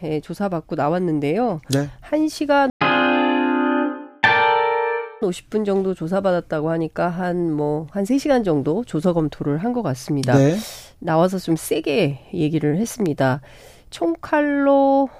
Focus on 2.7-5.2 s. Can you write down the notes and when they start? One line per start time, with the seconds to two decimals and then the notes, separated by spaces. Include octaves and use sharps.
2.82 C4 D4 F4 G#4
4.24 A4 A#4 D5 G5 A5